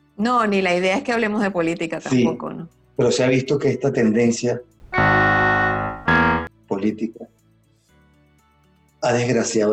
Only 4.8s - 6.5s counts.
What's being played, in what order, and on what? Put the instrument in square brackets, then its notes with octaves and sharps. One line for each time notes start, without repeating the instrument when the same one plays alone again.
[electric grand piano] G#1 C#7 [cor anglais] F#4
[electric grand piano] E2 G#6 [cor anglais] A#3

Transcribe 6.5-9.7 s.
política ha desgraciado